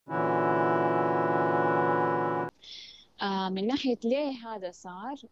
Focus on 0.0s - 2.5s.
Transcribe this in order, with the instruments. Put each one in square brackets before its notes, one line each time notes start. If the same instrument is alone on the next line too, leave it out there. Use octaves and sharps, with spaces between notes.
[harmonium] A#2 D3 E3 C#4 E4 F#4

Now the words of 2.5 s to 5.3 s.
آه من ناحية ليه هذا صار